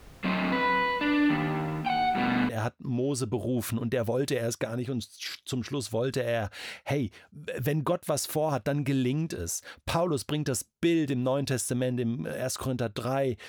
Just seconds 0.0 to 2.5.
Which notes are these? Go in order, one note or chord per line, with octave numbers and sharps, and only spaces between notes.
F#3 C4
B4
D4
D#2
F#5 G5
G2 B2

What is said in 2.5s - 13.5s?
er hat Mose berufen und der wollte er es gar nicht und zum Schluss wollte er, hey, wenn Gott was vorhat, dann gelingt es. Paulus bringt das Bild im Neuen Testament, im 1. Korinther 3,